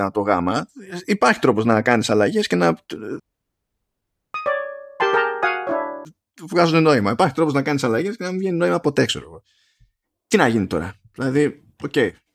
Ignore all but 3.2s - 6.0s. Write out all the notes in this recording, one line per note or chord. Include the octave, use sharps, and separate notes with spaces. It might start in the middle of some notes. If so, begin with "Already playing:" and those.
D#6
C#5 D5
G4 A#4 G5 A5 C6
G#4 A#4 G5 A5 A#5
F#4 F5 F#5 G#5 D#6
D4 E4 C#5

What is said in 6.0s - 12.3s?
βγάζουν νόημα. Υπάρχει τρόπος να κάνεις αλλαγές και να μην βγαίνει νόημα ποτέ, ξέρω εγώ. Τι να γίνει τώρα; Δηλαδή, OK. Okay.